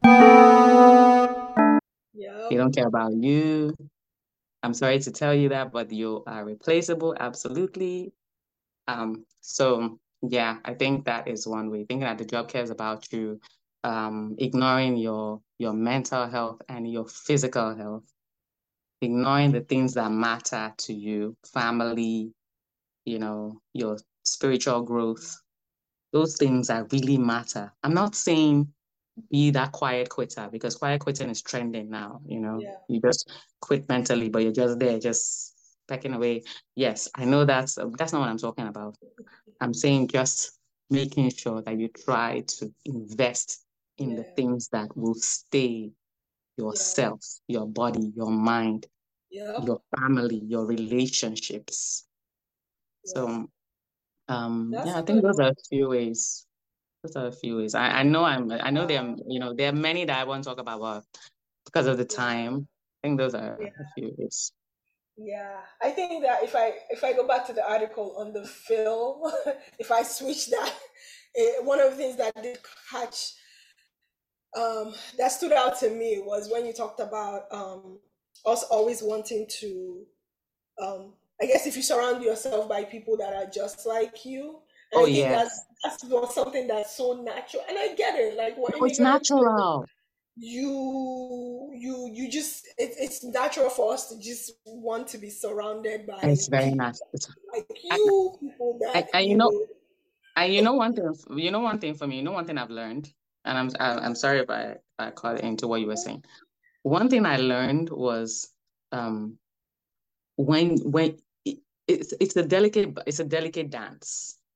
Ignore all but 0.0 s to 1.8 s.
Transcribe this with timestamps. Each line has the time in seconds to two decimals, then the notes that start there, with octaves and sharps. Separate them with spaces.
0.04 A#3 B3 G5
0.20 C4 A4
1.57 A3 D4